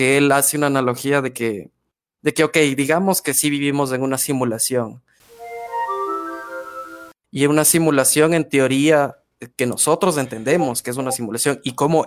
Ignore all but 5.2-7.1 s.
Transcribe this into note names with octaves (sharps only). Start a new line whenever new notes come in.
A#4
F5
A#4
C5 A#5
G4 D6
E4 E6
C5 G6
C5 F6
C5 E6
E4 F6